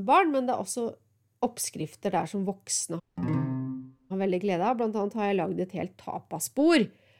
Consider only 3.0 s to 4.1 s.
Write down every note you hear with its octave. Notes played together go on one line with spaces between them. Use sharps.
F2
B2
D#3
C3